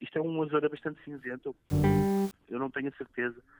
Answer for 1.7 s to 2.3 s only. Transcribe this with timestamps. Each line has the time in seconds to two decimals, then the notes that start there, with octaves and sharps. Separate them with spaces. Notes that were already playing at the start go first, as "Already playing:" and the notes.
Already playing: G1 F#2 D3
1.84 G3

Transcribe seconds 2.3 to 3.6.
eu não tenho a certeza,